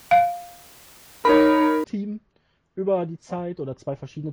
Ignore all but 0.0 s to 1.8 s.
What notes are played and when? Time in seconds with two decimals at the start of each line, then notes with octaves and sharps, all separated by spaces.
0.11 F5
1.25 D#4 A#4 C#5 B5